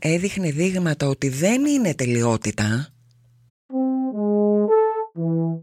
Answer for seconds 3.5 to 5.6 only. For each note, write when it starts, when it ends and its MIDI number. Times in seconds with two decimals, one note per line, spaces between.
3.71 4.07 60
4.12 4.64 56
4.67 5.01 69
5.18 5.53 52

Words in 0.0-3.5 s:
έδειχνε δείγματα ότι δεν είναι τελειότητα